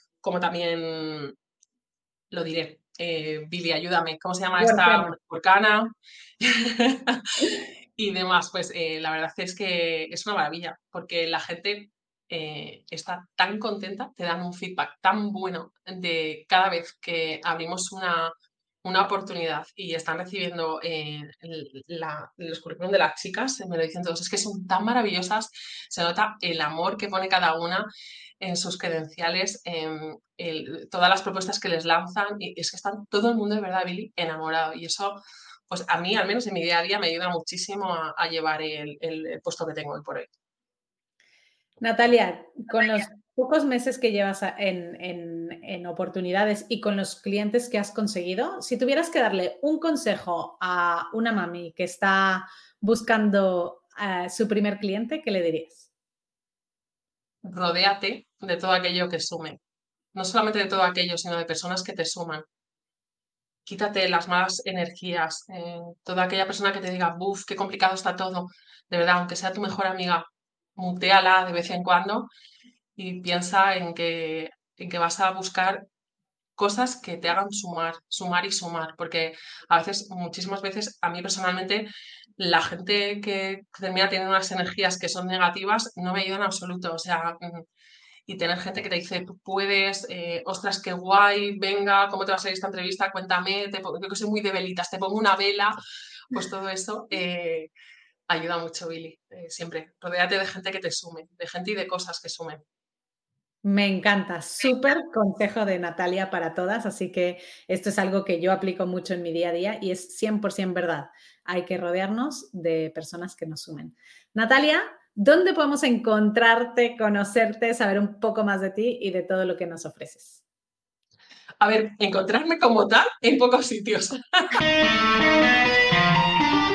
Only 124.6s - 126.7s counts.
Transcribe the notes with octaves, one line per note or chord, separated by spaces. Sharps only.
D#4
A3
D#4
B3
B4
F3
A#5
D4
G4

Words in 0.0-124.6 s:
como también, lo diré, eh, Billy, ayúdame, ¿cómo se llama esta? Porcana. y demás, pues eh, la verdad es que es una maravilla, porque la gente eh, está tan contenta, te dan un feedback tan bueno de cada vez que abrimos una, una oportunidad y están recibiendo los currículum de las chicas, me lo dicen todos, es que son tan maravillosas, se nota el amor que pone cada una en sus credenciales, en todas las propuestas que les lanzan, y es que están todo el mundo de verdad, Billy, enamorado. Y eso, pues a mí, al menos en mi día a día, me ayuda muchísimo a, llevar el, puesto que tengo hoy por hoy. Natalia, con los pocos meses que llevas en, en, oportunidades y con los clientes que has conseguido, si tuvieras que darle un consejo a una mami que está buscando a su primer cliente, ¿qué le dirías? Rodéate de todo aquello que sume. No solamente de todo aquello, sino de personas que te suman. Quítate las malas energías. Eh, toda aquella persona que te diga, buf, qué complicado está todo. De verdad, aunque sea tu mejor amiga, muteala de vez en cuando y piensa en que, en que vas a buscar cosas que te hagan sumar, sumar y sumar, porque a veces, muchísimas veces, a mí personalmente, la gente que termina teniendo unas energías que son negativas no me ayudan en absoluto, o sea, mm, y tener gente que te dice, puedes, eh, ostras, qué guay, venga, ¿cómo te va a salir esta entrevista? Cuéntame, te yo que soy muy de velitas, te pongo una vela, pues todo eso eh, ayuda mucho, Billy, eh, siempre. Rodéate de gente que te sume, de gente y de cosas que sumen. Me encanta, súper consejo de Natalia para todas, así que esto es algo que yo aplico mucho en mi día a día y es 100% verdad. Hay que rodearnos de personas que nos sumen. Natalia, ¿dónde podemos encontrarte, conocerte, saber un poco más de ti y de todo lo que nos ofreces? A ver, encontrarme como tal en pocos sitios,